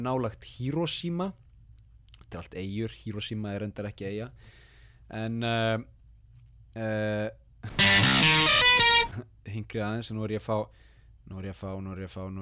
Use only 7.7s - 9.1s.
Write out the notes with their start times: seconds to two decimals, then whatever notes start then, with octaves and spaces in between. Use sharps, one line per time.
7.79 G2 G3
8.03 C2
8.22 D#3
8.46 D5 D#5
8.61 B4
8.80 A#4